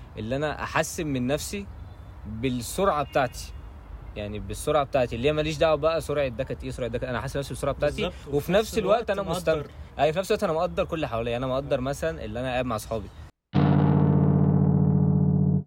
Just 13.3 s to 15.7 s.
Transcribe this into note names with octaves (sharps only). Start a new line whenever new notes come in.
F#2 D3